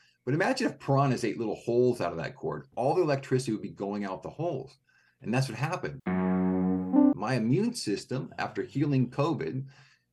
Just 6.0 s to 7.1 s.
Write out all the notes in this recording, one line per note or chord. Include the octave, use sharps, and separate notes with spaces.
F#2
C4 D4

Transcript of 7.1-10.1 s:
My immune system, after healing COVID,